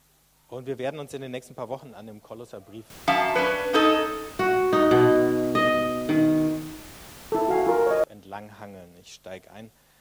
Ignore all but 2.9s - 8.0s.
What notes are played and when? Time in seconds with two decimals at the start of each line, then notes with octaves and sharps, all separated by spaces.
3.08 F#2 E5 F5 A5
3.35 C#4 D4 B4
3.73 C#4 D#4 A4 D#5
4.39 F#4
4.73 D#4
4.91 B2
5.55 D#5
6.09 D#3
7.32 E4 A4
7.48 F#4 F5 G#5
7.67 F4 A#4
7.87 C#5 D#5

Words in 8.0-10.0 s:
entlanghangeln. Ich steige ein